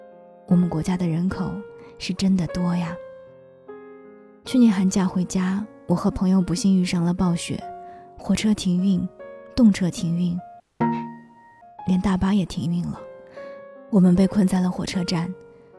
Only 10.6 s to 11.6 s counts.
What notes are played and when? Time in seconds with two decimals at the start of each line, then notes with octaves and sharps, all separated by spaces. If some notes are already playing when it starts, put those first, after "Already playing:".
10.80 D#3 A#3 F4 A#5